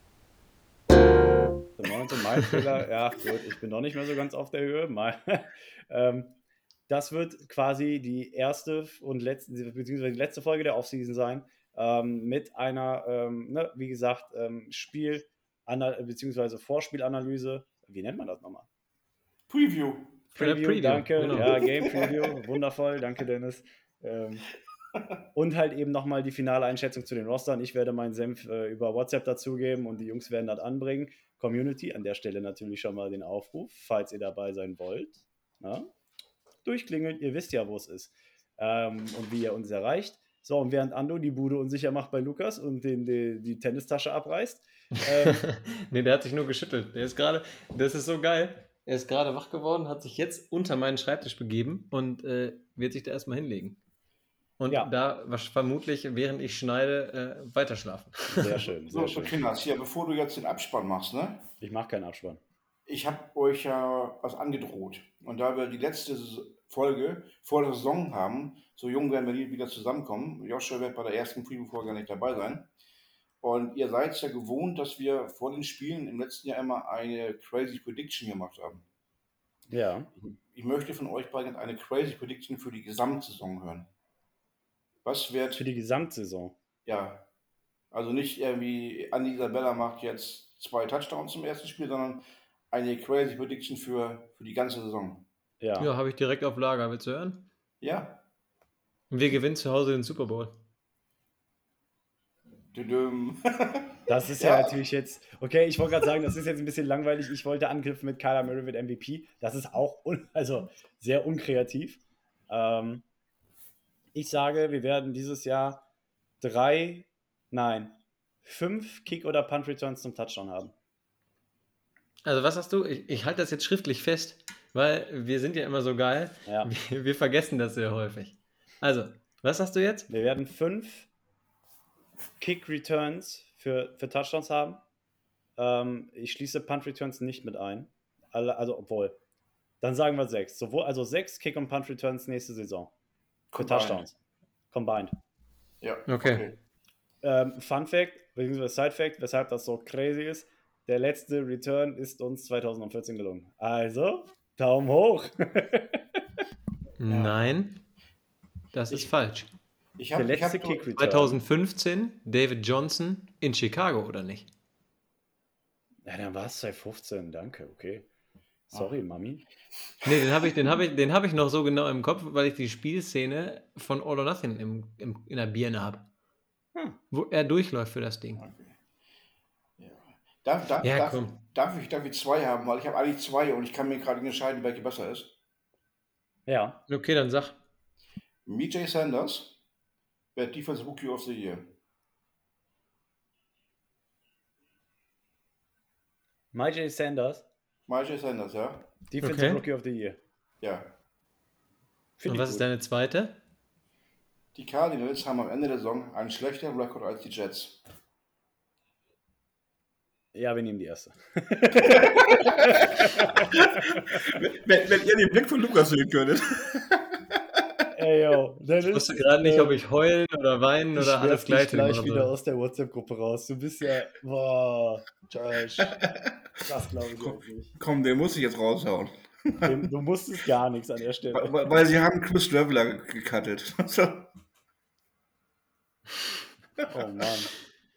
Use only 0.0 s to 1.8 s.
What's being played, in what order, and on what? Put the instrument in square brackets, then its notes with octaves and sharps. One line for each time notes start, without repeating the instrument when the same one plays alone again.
[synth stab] D2 [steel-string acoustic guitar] B2 D3 F3 [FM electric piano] F4 C5 [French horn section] A#4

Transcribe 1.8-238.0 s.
und 9. Mein Fehler. Ja, gut, ich bin noch nicht mehr so ganz auf der Höhe. Mal, ähm, das wird quasi die erste und letzte, beziehungsweise die letzte Folge der Offseason sein, ähm, mit einer, ähm, ne, wie gesagt, ähm, Spiel- beziehungsweise Vorspielanalyse. Wie nennt man das nochmal? Preview. Preview, Preview, danke. genau. Ja, Game Preview, wundervoll, danke Dennis. Und halt eben nochmal die finale Einschätzung zu den Rostern. Ich werde meinen Senf äh, über WhatsApp dazugeben und die Jungs werden das anbringen. Community, an der Stelle natürlich schon mal den Aufruf, falls ihr dabei sein wollt. Na? Durchklingeln, ihr wisst ja, wo es ist ähm, und wie ihr uns erreicht. So, und während Ando die Bude unsicher macht bei Lukas und den, die, die Tennistasche abreißt, ähm, nee, der hat sich nur geschüttelt. Der ist gerade, das ist so geil. Er ist gerade wach geworden, hat sich jetzt unter meinen Schreibtisch begeben und äh, wird sich da erstmal hinlegen. Und Ja. da vermutlich, während ich schneide, äh, weiterschlafen. sehr schön, So, sehr so schön. Kinders, hier, bevor du jetzt den Abspann machst, ne? Ich mache keinen Abspann. Ich habe euch ja was angedroht. Und da wir die letzte Folge vor der Saison haben, so jung werden wir nie wieder zusammenkommen. Joshua wird bei der ersten Preview-Folge nicht dabei sein. Und ihr seid ja gewohnt, dass wir vor den Spielen im letzten Jahr immer eine Crazy Prediction gemacht haben. Ja. Ich möchte von euch beiden eine Crazy Prediction für die Gesamtsaison hören. Was wird, Für die Gesamtsaison. ja, also nicht irgendwie Andi Isabella macht jetzt zwei Touchdowns im ersten Spiel, sondern eine Crazy Prediction für, für die ganze Saison. Ja. Ja, habe ich direkt auf Lager. Willst du hören? Ja, Und wir gewinnen zu Hause den Super Bowl. Das ist ja, Ja. natürlich jetzt, okay, ich wollte gerade sagen, das ist jetzt ein bisschen langweilig. Ich wollte anknüpfen mit Kyler Murray mit MVP. Das ist auch un, also sehr unkreativ. Ähm, ich sage, wir werden dieses Jahr drei, nein, fünf Kick- oder Punt-Returns zum Touchdown haben. Also, was hast du? Ich, ich halte das jetzt schriftlich fest, weil wir sind ja immer so geil. Ja. Wir, wir vergessen das sehr häufig. Also, was hast du jetzt? Wir werden fünf Kick-Returns für, für Touchdowns haben. Ähm, ich schließe Punt-Returns nicht mit ein. Also, obwohl. Dann sagen wir sechs. Sowohl, also sechs Kick- und Punt-Returns nächste Saison. Für Combined. Touchdowns. Combined. Ja, Okay. Ähm, Fun Fact, beziehungsweise Side Fact, weshalb das so crazy ist. Der letzte Return ist uns 2014 gelungen. Also, Daumen hoch. Nein, das ist falsch. Ich Der habe ich hab letzte nur- Kick Return. 2015 David Johnson in Chicago, oder nicht? Ja, dann war es 2015, danke, okay. Sorry, Mami. Nee, den habe ich, den hab ich, den hab ich noch so genau im Kopf, weil ich die Spielszene von All or Nothing im, im, in der Birne habe. Hm. Wo er durchläuft für das Ding. Darf, darf, Ja, darf, darf, ich, darf ich zwei haben? Weil ich habe eigentlich zwei und ich kann mir gerade nicht entscheiden, welche besser ist. Ja, Okay, dann sag. MJ Sanders wird Defensive Rookie of the Year. MJ Sanders, MJ Sanders, ja? Defensive Okay. Rookie of the Year. Ja. Find Und was ist gut. deine zweite? Die Cardinals haben am Ende der Saison einen schlechteren Rekord als die Jets. Ja, wir nehmen die erste. Wenn, wenn ihr den Blick von Lukas sehen könntet. Ey, yo. Ich wusste gerade nicht, ob ich heulen oder weinen ich oder alles werf dich gleich gleich wieder aus der WhatsApp-Gruppe raus. Du bist ja, boah, Josh. Das glaube ich jetzt nicht. Komm, den muss ich jetzt raushauen. Dem- Du musstest gar nichts an der Stelle. Weil, weil sie haben Chris Traveler gecuttet. Oh Mann.